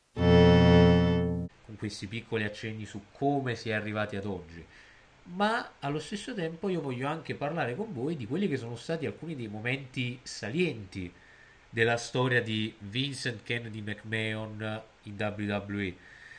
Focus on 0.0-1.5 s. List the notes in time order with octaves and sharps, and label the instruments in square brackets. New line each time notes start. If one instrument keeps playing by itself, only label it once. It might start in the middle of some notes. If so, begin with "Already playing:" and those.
[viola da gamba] F2 B2 A4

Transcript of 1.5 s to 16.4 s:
con questi piccoli accenni su come si è arrivati ad oggi, ma allo stesso tempo io voglio anche parlare con voi di quelli che sono stati alcuni dei momenti salienti della storia di Vincent Kennedy McMahon in WWE.